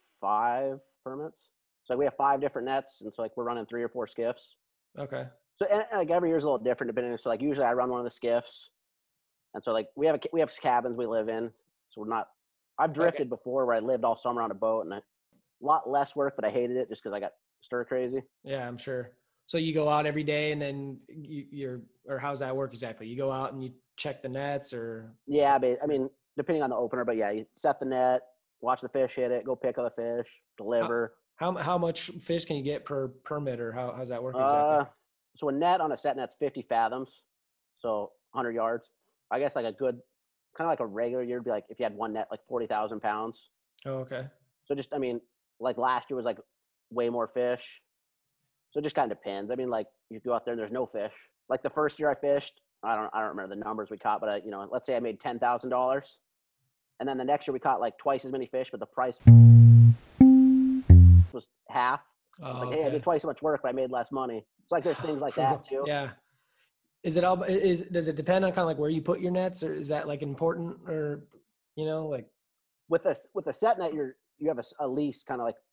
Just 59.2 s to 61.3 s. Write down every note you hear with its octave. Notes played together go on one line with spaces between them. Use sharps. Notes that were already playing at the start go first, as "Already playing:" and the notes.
A#2
C4
F2